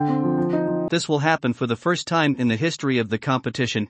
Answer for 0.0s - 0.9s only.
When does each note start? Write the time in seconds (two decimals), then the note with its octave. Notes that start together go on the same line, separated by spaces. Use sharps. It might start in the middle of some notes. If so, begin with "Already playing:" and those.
Already playing: D3 G5
0.08 C4
0.23 F3
0.38 F3
0.53 D#4
0.68 F3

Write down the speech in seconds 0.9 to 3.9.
this will happen for the first time in the history of the competition